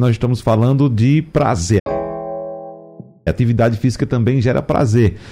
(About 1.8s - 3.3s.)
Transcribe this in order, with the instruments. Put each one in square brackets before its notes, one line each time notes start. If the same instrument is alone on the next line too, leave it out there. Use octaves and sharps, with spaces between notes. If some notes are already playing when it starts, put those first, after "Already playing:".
[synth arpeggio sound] G1 C#2 [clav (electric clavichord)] E3 G#3 [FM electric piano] C#5 G5